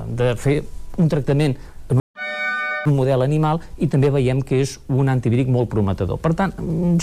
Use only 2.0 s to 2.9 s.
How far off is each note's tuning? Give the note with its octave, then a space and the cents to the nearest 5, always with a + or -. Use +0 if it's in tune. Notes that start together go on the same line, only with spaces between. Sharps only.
D5 +45 F#5 +25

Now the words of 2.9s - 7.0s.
un model animal i també veiem que és un antivíric molt prometedor. Per tant, amb